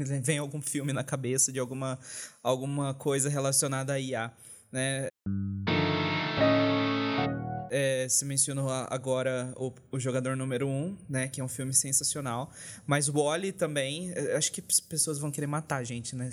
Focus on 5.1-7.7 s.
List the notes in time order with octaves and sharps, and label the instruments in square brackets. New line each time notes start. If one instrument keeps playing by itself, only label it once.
[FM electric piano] G2
[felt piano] D3 D#3 F3 [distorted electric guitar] A3 D#4
[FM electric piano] A2 [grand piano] C#4 D#5
[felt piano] D#1 [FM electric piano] C#5 F5 F#5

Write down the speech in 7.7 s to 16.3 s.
É, se mencionou agora o, o Jogador Número 1, um, né? Que é um filme sensacional. Mas o Wally também, é, acho que as pessoas vão querer matar a gente, né?